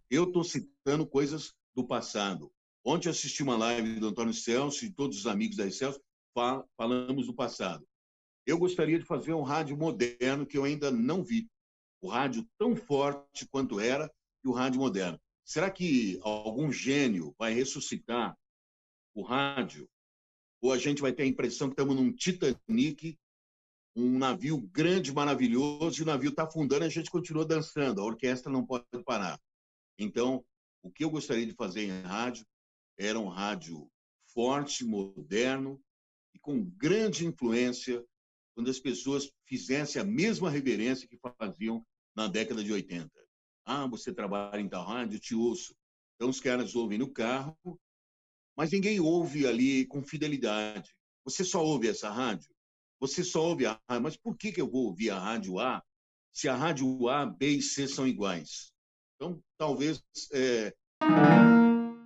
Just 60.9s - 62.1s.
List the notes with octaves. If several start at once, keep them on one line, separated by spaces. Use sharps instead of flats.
D#4
E3
D3
E3
A#3